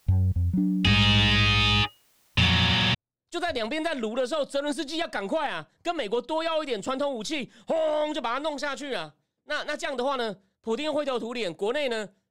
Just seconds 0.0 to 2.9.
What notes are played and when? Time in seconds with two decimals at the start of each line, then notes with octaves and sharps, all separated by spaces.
0.08 F#2
0.36 F2
0.53 F#3 D4
0.85 A#1 G#2 G3 D#4 G#4
2.38 F2 A#2 F#3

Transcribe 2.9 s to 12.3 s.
就在两边在撸的时候，泽伦斯基要赶快啊，跟美国多要一点传统武器，轰就把它弄下去啊。那那这样的话呢，普京灰头土脸，国内呢